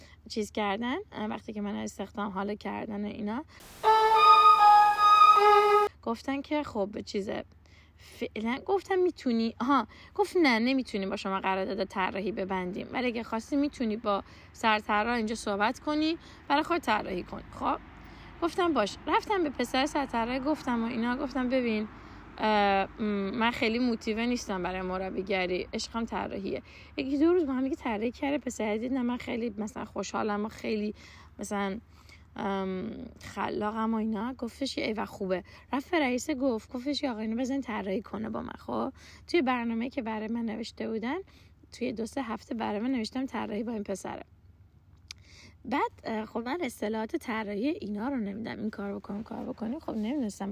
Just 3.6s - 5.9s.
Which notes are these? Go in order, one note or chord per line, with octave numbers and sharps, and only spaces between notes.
A4
D#6
G#5
D#6
G#4